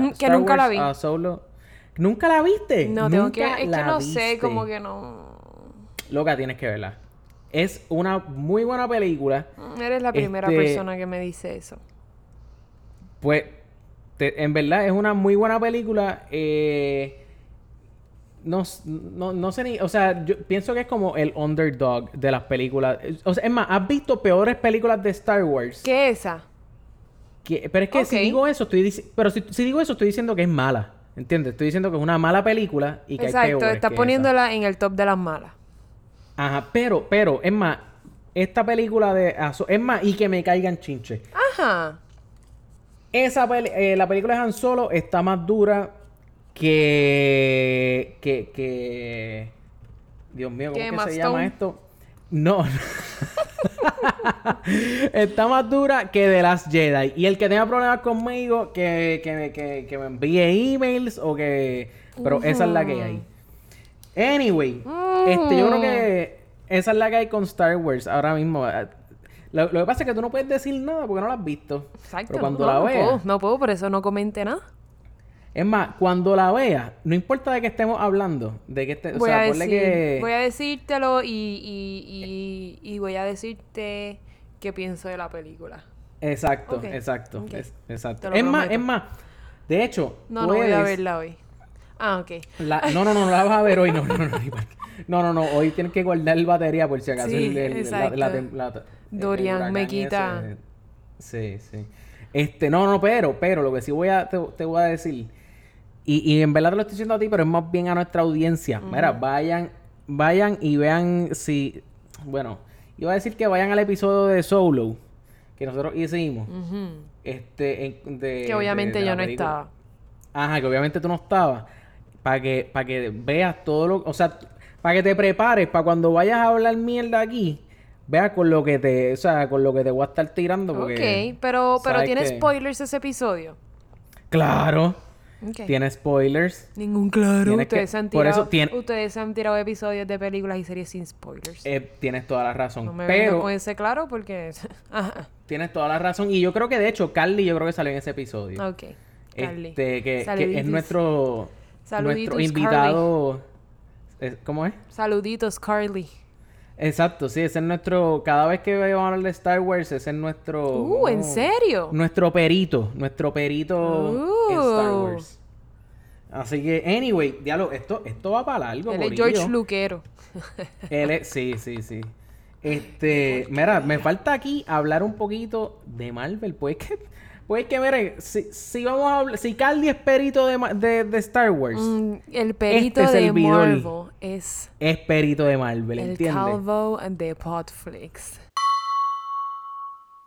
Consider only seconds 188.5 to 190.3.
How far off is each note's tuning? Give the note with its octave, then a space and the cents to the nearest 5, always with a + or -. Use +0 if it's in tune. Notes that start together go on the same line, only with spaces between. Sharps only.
C#6 +0 E6 +0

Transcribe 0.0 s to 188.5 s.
Ujú, que Star nunca la vi. ah, Solo ¿Nunca la viste? No, tengo que. Es que no sé, como que no. Loca, tienes que verla. Es una muy buena película. Eres la primera Este- persona que me dice eso. Pues, te- en verdad, es una muy buena película. eh, no, no, no sé ni... O sea, yo pienso que es como el underdog de las películas. O sea, es más, ¿has visto peores películas de Star Wars? ¿Qué es esa? Que- pero es que si digo eso, estoy dici- Pero si, si digo eso, estoy diciendo que es mala. ¿Entiendes? Estoy diciendo que es una mala película y que hay peores estás que poniéndola en el top de las malas. Ajá, pero, pero, es más, esta película de... Es más, y que me caigan chinches. Ajá. Esa peli- eh, la película de Han Solo está más dura que. que. que. Dios mío, ¿cómo ¿Que se llama esto? No. está más dura que de las Jedi. Y el que tenga problemas conmigo, que, que, me- que, que me envíe emails o que. Pero esa es la que hay. Anyway, este, yo creo que esa es la que hay con Star Wars ahora mismo. Lo, lo que pasa es que tú no puedes decir nada porque no la has visto. Exacto. Pero cuando no, la no veas. puedo, no puedo, por eso no comenté nada. Es más, cuando la veas, no importa de qué estemos hablando, de que este, o Voy, sea, a decir, que voy a decírtelo y, y, y, y voy a decirte qué pienso de la película. exacto, exacto, es- exacto. Es más, es más. De hecho, No, no voy a puedes- verla hoy. Ah, ok. la- no, no, no, no la vas a ver hoy, no, no, no, no, no, no, no, hoy tienes que guardar batería por si acaso Sí, el- el- exacto. la el- el Dorian me quita. ese. Sí, sí. Este, no, no, pero, pero lo que sí voy a, te, te voy a decir, y, y en verdad te lo estoy diciendo a ti, pero es más bien a nuestra audiencia. Mira, vayan, vayan y vean si, bueno, iba a decir que vayan al episodio de Solo que nosotros hicimos. Este, en- de, Que obviamente de- de yo no película. estaba. Ajá, que obviamente tú no estabas. Para que, para que veas todo lo... O sea, para que te prepares, para cuando vayas a hablar mierda aquí, veas con lo que te... O sea, con lo que te voy a estar tirando. Porque, ok, pero, pero tiene que- spoilers ese episodio. Claro. Tiene spoilers. Ningún claro. Que- Ustedes, se han por tirado, eso tiene- ustedes se han tirado episodios de películas y series sin spoilers. Eh, tienes toda la razón. no me pero con ese claro porque... Ajá. tienes toda la razón. Y yo creo que de hecho, Carly, yo creo que salió en ese episodio. Ok. Carly. Este, que, que es nuestro... Saluditos, nuestro invitado... ¿Cómo es? Saluditos, Carly. Exacto, sí, ese es nuestro. Cada vez que vamos a hablar de Star Wars, ese es nuestro. Uh, ¿en serio? Nuestro perito, nuestro perito en Star Uh. Wars. Así que, anyway, diálogo, esto, esto va para largo, Él es. George Luquero. Él es- sí, sí, sí. Este, mira, me falta aquí hablar un poquito de Marvel. Pues que, pues que, mire, si, si vamos a hablar, si Carly es perito de, de, de Star Wars, Mm, el perito Este de. Marvel es es perito de Marvel, el ¿entiendes? calvo de Podflix.